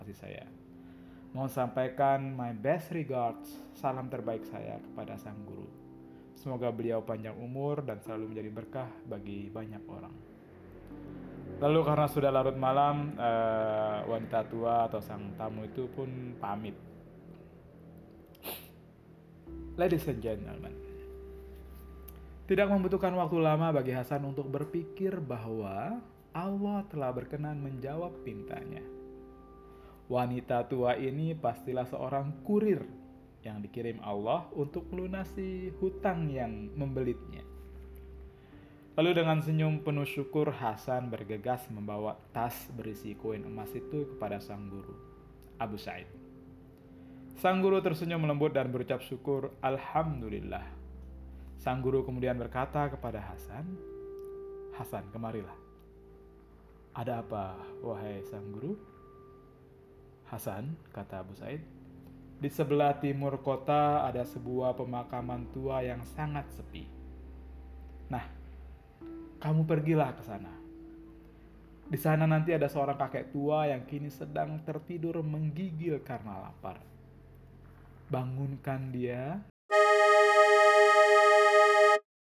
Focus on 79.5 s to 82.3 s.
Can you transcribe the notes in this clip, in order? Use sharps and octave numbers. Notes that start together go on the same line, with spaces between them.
G#4 D#5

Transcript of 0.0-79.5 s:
kasih saya Mohon sampaikan my best regards, salam terbaik saya kepada sang guru. Semoga beliau panjang umur dan selalu menjadi berkah bagi banyak orang. Lalu karena sudah larut malam, uh, wanita tua atau sang tamu itu pun pamit. Ladies and gentlemen, tidak membutuhkan waktu lama bagi Hasan untuk berpikir bahwa Allah telah berkenan menjawab pintanya wanita tua ini pastilah seorang kurir yang dikirim Allah untuk melunasi hutang yang membelitnya. Lalu dengan senyum penuh syukur Hasan bergegas membawa tas berisi koin emas itu kepada sang guru, Abu Said. Sang guru tersenyum lembut dan berucap syukur, Alhamdulillah. Sang guru kemudian berkata kepada Hasan, Hasan kemarilah. Ada apa, wahai sang guru? Hasan, kata Abu Said, di sebelah timur kota ada sebuah pemakaman tua yang sangat sepi. Nah, kamu pergilah ke sana. Di sana nanti ada seorang kakek tua yang kini sedang tertidur menggigil karena lapar. Bangunkan dia